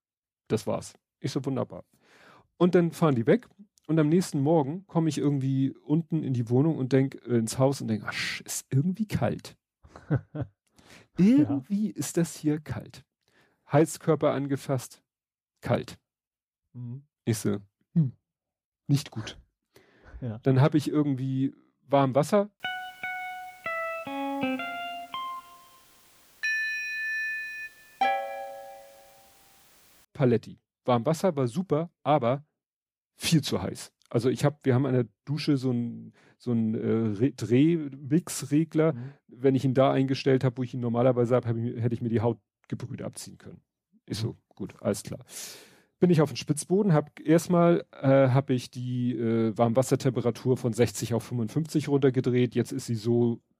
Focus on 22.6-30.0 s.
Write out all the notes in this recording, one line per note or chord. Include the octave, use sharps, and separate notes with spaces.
F#5
F#5
E5
C#4
C4
F5
C6
A6 D#7
C#5 E5 G5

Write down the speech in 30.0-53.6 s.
Paletti. Warm Wasser war super, aber viel zu heiß. Also ich habe, wir haben an der Dusche so ein so ein äh, Drehmix-Regler. Mhm. Wenn ich ihn da eingestellt habe, wo ich ihn normalerweise habe, hab ich, hätte ich mir die Hautgebrühe abziehen können. Ist mhm. so gut, alles klar. Bin ich auf den Spitzboden, habe erstmal äh, habe ich die äh, Warmwassertemperatur von 60 auf 55 runtergedreht. Jetzt ist sie so,